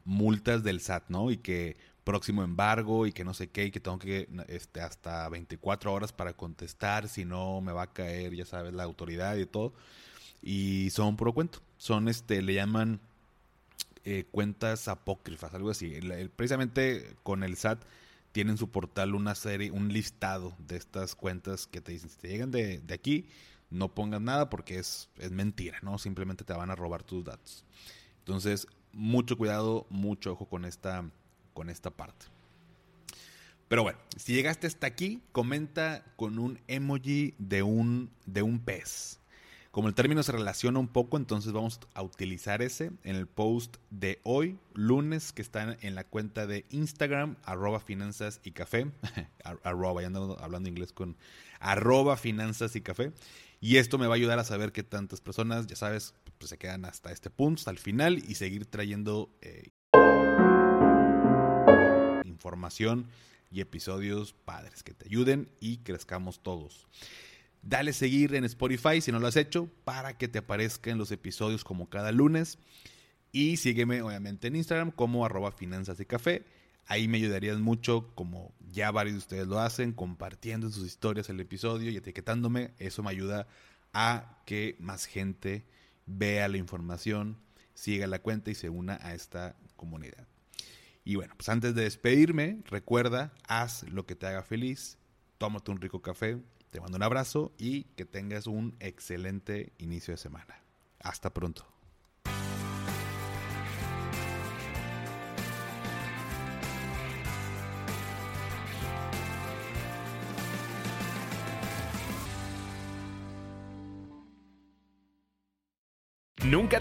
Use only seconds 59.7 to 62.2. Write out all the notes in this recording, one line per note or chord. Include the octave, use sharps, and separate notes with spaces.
C#2 C5
F#3
C#2
C3
F#2 C#5